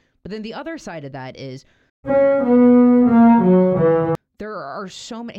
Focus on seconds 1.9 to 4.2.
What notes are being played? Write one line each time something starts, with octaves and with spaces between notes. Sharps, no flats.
C#4
B3
A#3
F#3
E3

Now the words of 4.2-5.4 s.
there are so many.